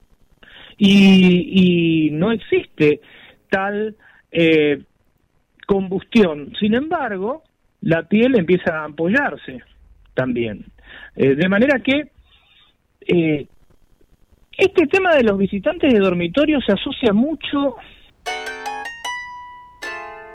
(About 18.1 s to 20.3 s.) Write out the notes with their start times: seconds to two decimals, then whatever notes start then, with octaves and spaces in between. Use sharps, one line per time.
18.26 C4 D#4 F#4 A4 F#5
18.46 G5
18.66 G#5
18.85 A#5
19.05 B5
19.82 A3 C#4 F4 G#4 A5